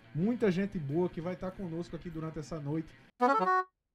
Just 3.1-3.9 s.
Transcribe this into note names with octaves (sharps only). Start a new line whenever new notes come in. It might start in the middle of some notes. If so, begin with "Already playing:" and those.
B3
C#4
A4
F#3
F#4